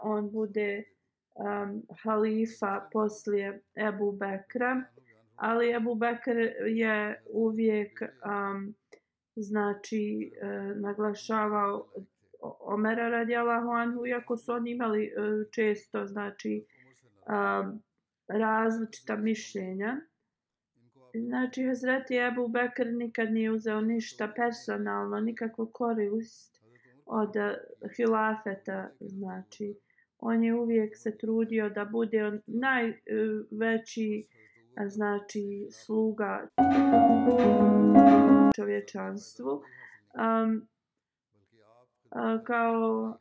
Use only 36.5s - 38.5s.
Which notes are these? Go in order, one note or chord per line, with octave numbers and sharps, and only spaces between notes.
C#4 F#5
C#4
A#3 F5
A#3
B3
G#3
G#3
D#3
C#4 F5
G#3
C#4